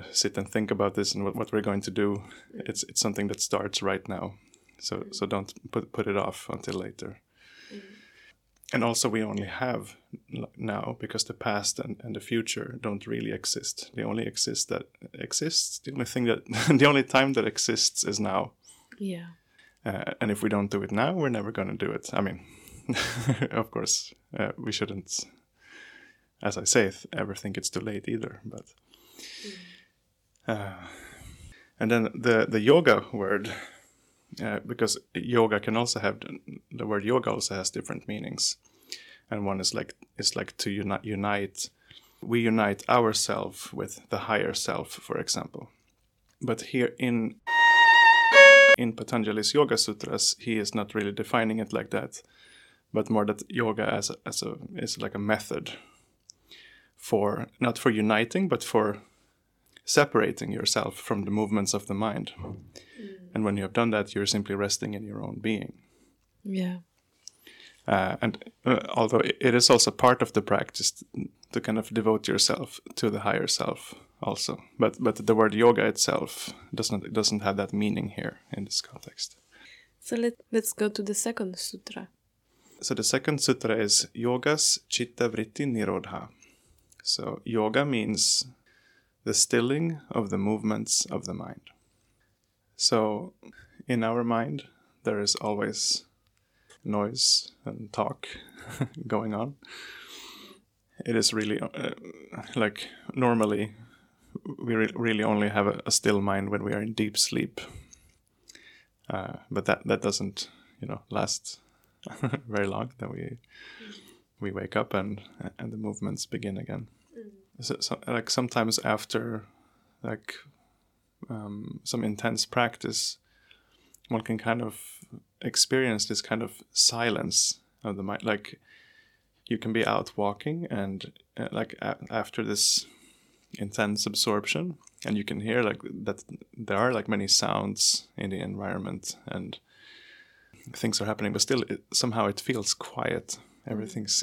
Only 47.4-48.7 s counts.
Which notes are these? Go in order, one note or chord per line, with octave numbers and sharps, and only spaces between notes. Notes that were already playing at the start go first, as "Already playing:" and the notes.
A#5
C#5